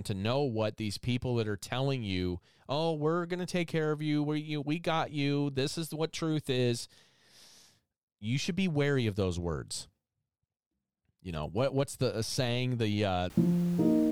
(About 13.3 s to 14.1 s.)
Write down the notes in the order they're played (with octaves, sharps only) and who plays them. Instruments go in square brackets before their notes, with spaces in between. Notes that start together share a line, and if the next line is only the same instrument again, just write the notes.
[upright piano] F3
A#3 D#4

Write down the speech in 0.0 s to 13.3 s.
to know what these people that are telling you oh we're to take care of you. We you we got you. This is what truth is. You should be wary of those words. You know what what's the uh, saying? The uh